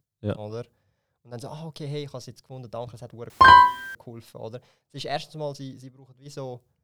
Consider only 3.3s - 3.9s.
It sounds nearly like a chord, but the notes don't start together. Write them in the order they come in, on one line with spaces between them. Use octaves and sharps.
C6 G6 B5